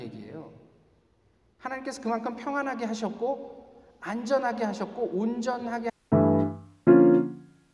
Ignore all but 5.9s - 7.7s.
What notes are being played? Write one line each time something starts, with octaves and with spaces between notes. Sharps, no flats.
G2 E3 A3
D3 F3 A#3 C#4 F4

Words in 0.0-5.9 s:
얘기예요. 하나님께서 그만큼 평안하게 하셨고 안전하게 하셨고 온전하게